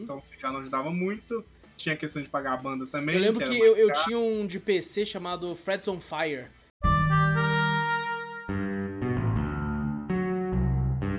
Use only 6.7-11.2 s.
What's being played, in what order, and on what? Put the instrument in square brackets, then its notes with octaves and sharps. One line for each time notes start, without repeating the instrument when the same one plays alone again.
[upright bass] D#3 G3 [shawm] D5
[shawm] G4
A#4
[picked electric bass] G2
B2
A1
D2
F#3
C2
G2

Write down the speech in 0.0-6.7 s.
Então assim, já não ajudava muito tinha questão de pagar a banda também. Eu lembro que, que eu, eu, tinha um de PC chamado Freds on Fire,